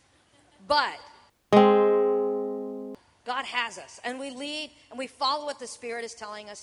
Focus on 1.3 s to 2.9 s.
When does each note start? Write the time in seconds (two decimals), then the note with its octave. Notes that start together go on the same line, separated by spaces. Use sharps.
1.52 G#3 C4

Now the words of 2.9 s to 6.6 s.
God has us, and we lead and we follow what the Spirit is telling us